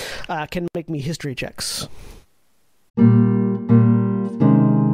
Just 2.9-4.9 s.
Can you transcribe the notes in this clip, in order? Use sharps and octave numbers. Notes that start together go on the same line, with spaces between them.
A#2 G3 A#3
A#2 G3 A#3
C3 D#3 G#3 C#4